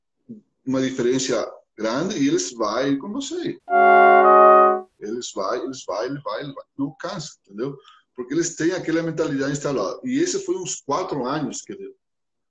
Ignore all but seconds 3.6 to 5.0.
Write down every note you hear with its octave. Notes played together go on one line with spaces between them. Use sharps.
G#3 C#4 F#4 F5
D#5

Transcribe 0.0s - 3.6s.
uma diferença grande e eles vão com você.